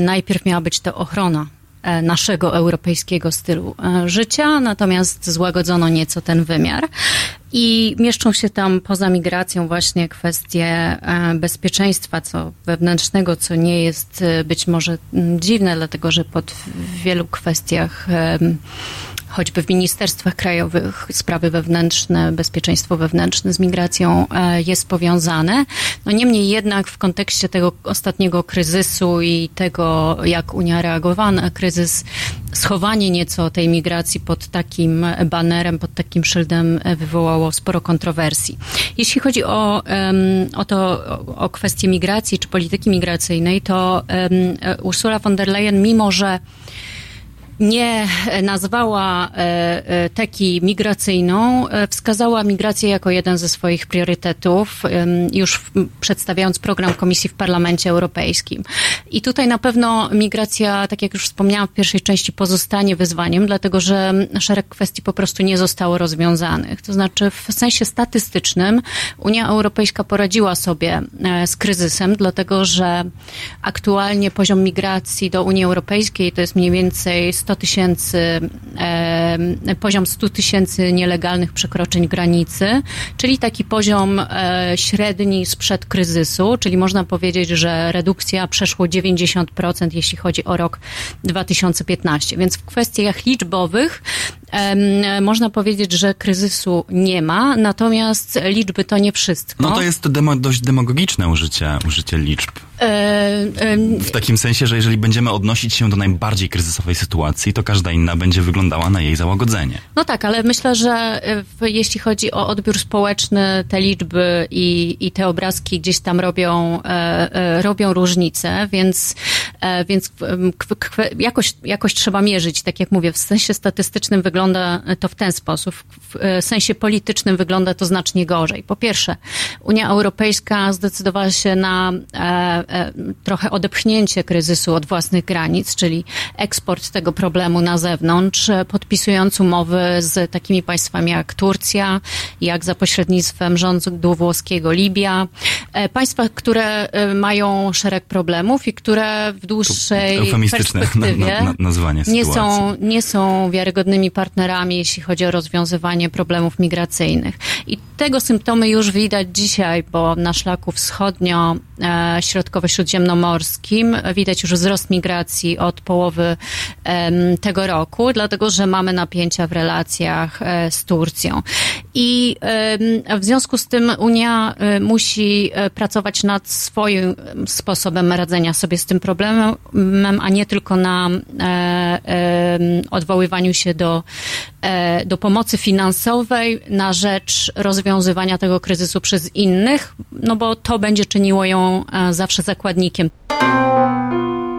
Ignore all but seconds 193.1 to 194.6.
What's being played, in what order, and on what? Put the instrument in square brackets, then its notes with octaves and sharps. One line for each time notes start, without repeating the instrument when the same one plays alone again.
[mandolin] D4
[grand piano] B2 [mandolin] C4
[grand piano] B3
F4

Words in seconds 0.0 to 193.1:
najpierw miała być to ochrona e, naszego europejskiego stylu życia, natomiast złagodzono nieco ten wymiar. I mieszczą się tam poza migracją właśnie kwestie bezpieczeństwa, co wewnętrznego, co nie jest być może dziwne, dlatego że pod wielu kwestiach choćby w ministerstwach krajowych sprawy wewnętrzne, bezpieczeństwo wewnętrzne z migracją e, jest powiązane. No niemniej jednak w kontekście tego ostatniego kryzysu i tego, jak Unia reagowała na kryzys, schowanie nieco tej migracji pod takim banerem, pod takim szyldem e, wywołało sporo kontrowersji. Jeśli chodzi o, o to, o, kwestię migracji czy polityki migracyjnej, to e, Ursula von der Leyen, mimo że nie nazwała e, e, teki migracyjną, e, wskazała migrację jako jeden ze swoich priorytetów, już przedstawiając program Komisji w Parlamencie Europejskim. I tutaj na pewno migracja, tak jak już wspomniałam w pierwszej części, pozostanie wyzwaniem, dlatego że szereg kwestii po prostu nie zostało rozwiązanych. To znaczy w sensie statystycznym Unia Europejska poradziła sobie e, z kryzysem, dlatego że aktualnie poziom migracji do Unii Europejskiej to jest mniej więcej 100 tysięcy, poziom 100 tysięcy nielegalnych przekroczeń granicy, czyli taki poziom e, średni sprzed kryzysu, czyli można powiedzieć, że redukcja przeszło 90%, jeśli chodzi o rok 2015. Więc w kwestiach liczbowych można powiedzieć, że kryzysu nie ma, natomiast liczby to nie wszystko. No to jest demo, dość demagogiczne użycie, użycie liczb. E, W takim sensie, że jeżeli będziemy odnosić się do najbardziej kryzysowej sytuacji, to każda inna będzie wyglądała na jej załagodzenie. No tak, ale myślę, że e, jeśli chodzi o odbiór społeczny, te liczby i, i te obrazki gdzieś tam robią, e, robią różnicę, więc, więc jakoś, jakoś trzeba mierzyć. Tak jak mówię, w sensie statystycznym wygląda to w ten sposób, w e, sensie politycznym wygląda to znacznie gorzej. Po pierwsze, Unia Europejska zdecydowała się na e, e, trochę odepchnięcie kryzysu od własnych granic, czyli eksport tego problemu na zewnątrz, podpisując umowy z takimi państwami jak Turcja, jak za pośrednictwem rządu włoskiego Libia. Państwa, które mają szereg problemów i które w dłuższej perspektywie na, na, nazwanie nie są, nie są wiarygodnymi partnerami, jeśli chodzi o rozwiązywanie problemów migracyjnych. I tego symptomy już widać dzisiaj, bo na szlaku wschodnio e, widać już wzrost migracji od połowy tego roku, dlatego że mamy napięcia w relacjach e, z Turcją. I w związku z tym Unia e, musi pracować nad swoim em, sposobem radzenia sobie z tym problemem, a nie tylko na odwoływaniu się do, do pomocy finansowej na rzecz rozwiązywania tego kryzysu przez innych, no bo to będzie czyniło ją e, zawsze zakładnikiem